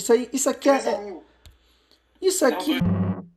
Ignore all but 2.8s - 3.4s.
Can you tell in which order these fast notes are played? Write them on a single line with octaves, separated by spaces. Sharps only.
F3 G2 F#3